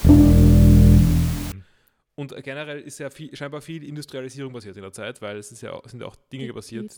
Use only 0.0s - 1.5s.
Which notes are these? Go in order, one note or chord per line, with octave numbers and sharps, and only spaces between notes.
E1 D4